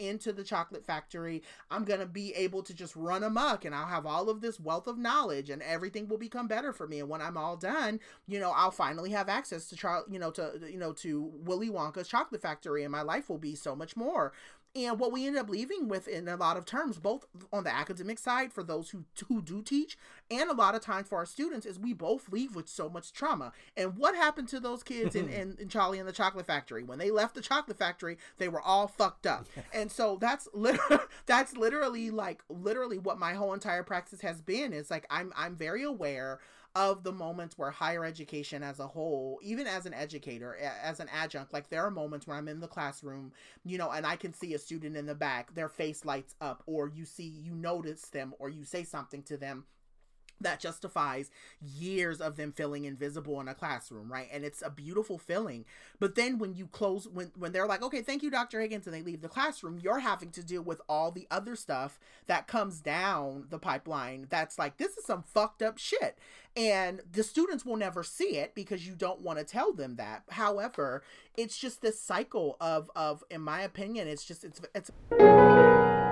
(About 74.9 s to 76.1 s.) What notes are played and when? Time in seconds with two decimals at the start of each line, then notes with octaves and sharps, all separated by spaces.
75.11 A#4
75.19 E2 B2 F#3 G#4
75.38 B4
75.50 B4
75.57 A#4